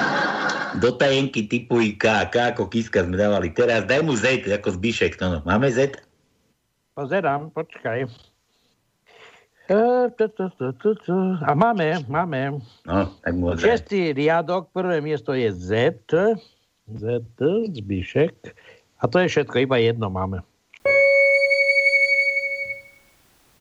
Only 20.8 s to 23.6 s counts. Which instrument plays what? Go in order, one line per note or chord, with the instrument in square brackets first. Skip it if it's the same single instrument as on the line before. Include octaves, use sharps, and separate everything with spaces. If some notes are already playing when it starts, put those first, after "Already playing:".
[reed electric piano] C#5 [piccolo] C#7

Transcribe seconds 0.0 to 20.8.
Do tajenky typuj K, K ako Kiska sme dávali. Teraz daj mu Z ako Zbyšek. No, no. Máme Z? Pozerám, počkaj. E. A máme, máme. No, tak mu. Šestý riadok, prvé miesto je Z. Z, Zbyšek. A to je všetko, iba jedno máme.